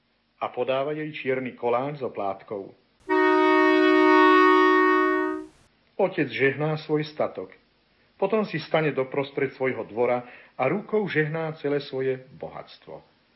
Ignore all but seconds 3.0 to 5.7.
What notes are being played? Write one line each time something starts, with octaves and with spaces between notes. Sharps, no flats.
D#4 F#4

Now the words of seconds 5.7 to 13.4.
Otec žehná svoj statok. Potom si stane doprostred svojho dvora a rukou žehná celé svoje bohatstvo.